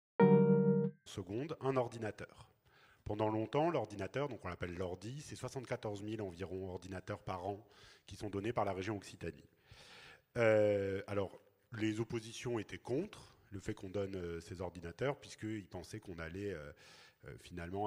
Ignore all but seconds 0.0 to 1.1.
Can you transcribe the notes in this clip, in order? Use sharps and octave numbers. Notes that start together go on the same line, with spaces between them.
D3 F#3 G3 A#4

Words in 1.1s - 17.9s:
seconde un ordinateur. Pendant longtemps, l'ordinateur, donc on l'appelle l'ordi, c'est 74 000 environ ordinateurs par an qui sont donnés par la région Occitanie. Euh, alors, les oppositions étaient contre le fait qu'on donne euh, ces ordinateurs, puisqu'ils pensaient qu'on allait euh, finalement